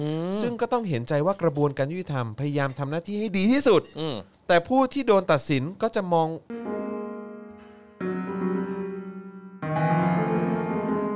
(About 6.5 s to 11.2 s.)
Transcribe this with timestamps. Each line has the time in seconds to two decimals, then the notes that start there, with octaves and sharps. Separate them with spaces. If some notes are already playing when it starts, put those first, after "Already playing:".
Already playing: A#3
6.65 G#3
8.01 F#3
8.27 G3
8.41 F#3
8.55 G3
9.62 D#3
9.76 E3
9.90 F3
10.03 F3
10.16 A3
10.28 A3
10.34 A#3
10.52 A3
10.70 G#3
10.88 G#3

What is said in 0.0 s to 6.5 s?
ซึ่งก็ต้องเห็นใจว่ากระบวนการยุติธรรมพยายามทำหน้าที่ให้ดีที่สุดอืมแต่ผู้ที่โดนตัดสินก็จะมอง